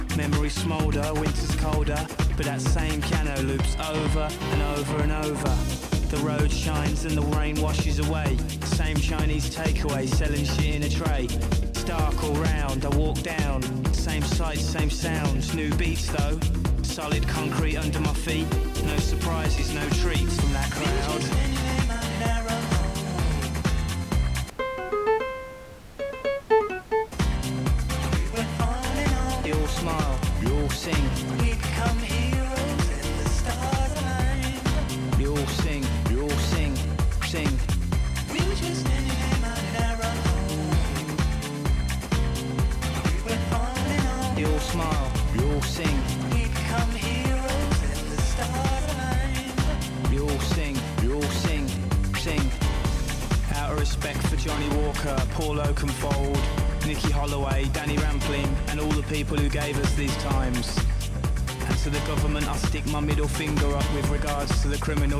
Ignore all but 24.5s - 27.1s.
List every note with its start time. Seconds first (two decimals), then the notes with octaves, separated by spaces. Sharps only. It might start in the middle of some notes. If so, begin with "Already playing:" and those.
24.59 C5
24.78 F#4
24.92 G#4
25.06 A4
25.20 C5
25.99 C#5
26.13 C5
26.25 C#5
26.50 A4
26.61 G#4
26.69 F#4
26.91 A4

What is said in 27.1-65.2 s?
You all smile, you all sing. We become heroes in the starlight. You all sing, you all sing, sing. We were just standing in our home. We went on and on. You all smile, you all sing. We become heroes in the starlight. You all sing, you all sing, sing. Out of respect for Johnny Walker, Paul Oakenfold, Nicky Holloway, Danny Rampling, and all the people who gave us these times. And to the government, I stick my middle finger up with regards to the criminal